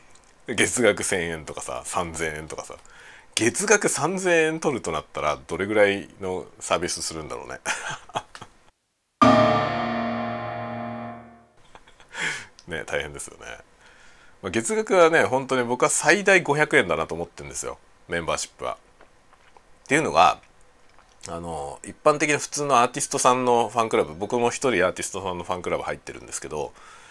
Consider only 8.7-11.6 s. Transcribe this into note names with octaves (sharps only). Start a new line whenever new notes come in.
A1 D2 A#2 A3 D#4 D6